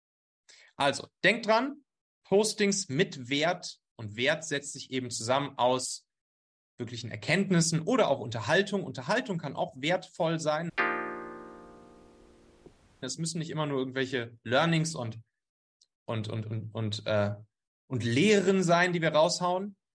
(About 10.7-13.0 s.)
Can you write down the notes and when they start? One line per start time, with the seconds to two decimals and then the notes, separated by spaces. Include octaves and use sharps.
10.78 F3 A#3 D4 D#4 F4 G4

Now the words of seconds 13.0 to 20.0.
Es müssen nicht immer nur irgendwelche Learnings und und und und und, äh, und Lehren sein, die wir raushauen,